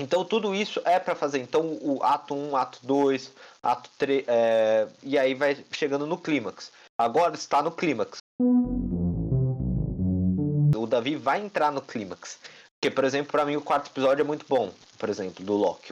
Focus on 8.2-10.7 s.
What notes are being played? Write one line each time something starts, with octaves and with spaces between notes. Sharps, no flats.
B3
F#1
F2
A1
C3
B1
G#1
F#2
D3